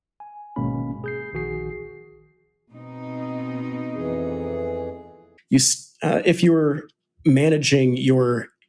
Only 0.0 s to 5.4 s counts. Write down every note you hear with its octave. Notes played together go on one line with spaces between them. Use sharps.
G#5
G#1 B2 G#3 A#3 C#4 B5
G#4 G6 C7
A#1 D#3 F#4 G#4 C7
B2 C4 D#4
F2 E3 G#4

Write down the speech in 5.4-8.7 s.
You, uh, if you're managing your